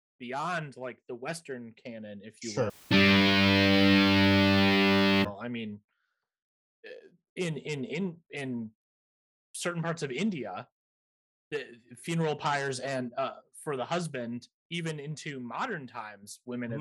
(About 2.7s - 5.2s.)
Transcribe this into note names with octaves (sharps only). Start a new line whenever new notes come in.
G3 D4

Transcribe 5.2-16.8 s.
will. I mean, uh, in in in in certain parts of India, the funeral pyres and uh, for the husband, even into modern times, women Mm-hmm.